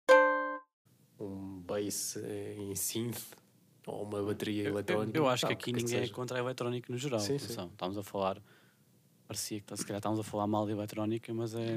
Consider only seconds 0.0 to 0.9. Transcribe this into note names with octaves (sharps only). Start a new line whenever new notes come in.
D4 C5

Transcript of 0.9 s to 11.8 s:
um bass em synth ou uma bateria eletrónica. Eu acho Pá, que o aqui quer ninguém é seja. contra a eletrónica no geral. Sim. Estamos a falar. Parecia que se calhar estamos a falar mal de eletrónica, mas é.